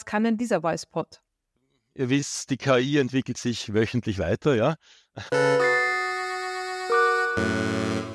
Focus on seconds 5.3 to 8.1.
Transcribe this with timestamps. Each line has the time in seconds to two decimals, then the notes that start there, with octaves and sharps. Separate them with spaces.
5.32 C#3 A4 B4
5.60 F#4 D#6 A6 C7
6.90 A#4 D6 F#6
7.36 F#2 A2